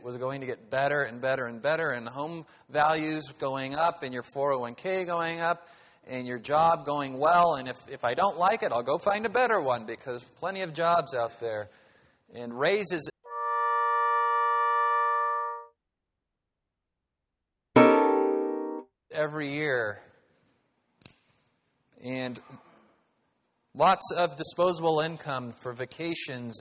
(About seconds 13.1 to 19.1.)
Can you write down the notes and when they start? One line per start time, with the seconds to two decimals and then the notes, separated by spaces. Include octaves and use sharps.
13.27 A#4 D5
17.76 B3 C#4 D#4 G4 A4 A#4